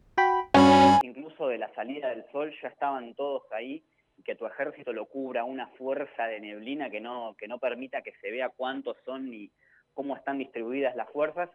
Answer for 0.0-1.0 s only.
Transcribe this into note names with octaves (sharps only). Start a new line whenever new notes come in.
F#4 G5 B5
G2 G3 C#4 F#4 C#5 G#5 B5